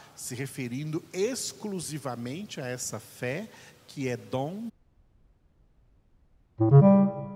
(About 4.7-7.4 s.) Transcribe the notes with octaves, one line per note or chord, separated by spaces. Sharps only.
A2
C#3
G3